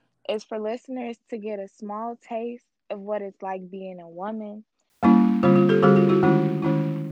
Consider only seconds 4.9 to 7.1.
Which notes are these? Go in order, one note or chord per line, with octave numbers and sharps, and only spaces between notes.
G3 A#3 C#4 E4
D3 G3 C4 F4
F4
G4 A4
D3 G3 C4 F#4 G#4
F4
E4 F#4
D#3 G#3 C#4 E4 F4
D#3 G#3 C#4 E4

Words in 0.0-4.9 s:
is for listeners to get a small taste of what it's like being a woman